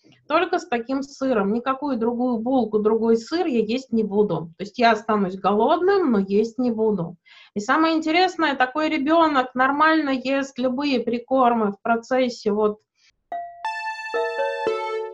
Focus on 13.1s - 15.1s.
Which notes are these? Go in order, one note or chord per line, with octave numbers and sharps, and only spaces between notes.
F5
A5
A#4 E5
C#5
F#4 A4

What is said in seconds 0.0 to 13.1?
только с таким сыром. Никакую другую булку, другой сыр я есть не буду. То есть я останусь голодным, но есть не буду. И самое интересное, такой ребенок нормально ест любые прикормы в процессе вот